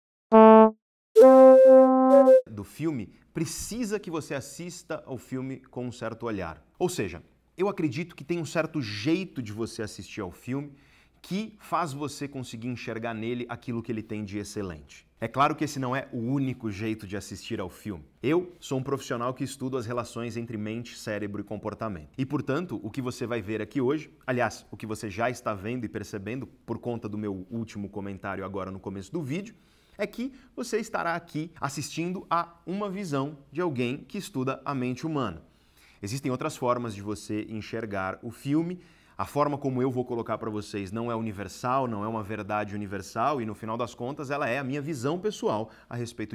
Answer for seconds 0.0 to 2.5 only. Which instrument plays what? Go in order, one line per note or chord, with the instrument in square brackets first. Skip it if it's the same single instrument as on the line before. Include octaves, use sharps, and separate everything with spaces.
[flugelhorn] A3
[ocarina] A4
[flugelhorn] C4 [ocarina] C5
[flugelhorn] C4
[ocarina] C#5
C5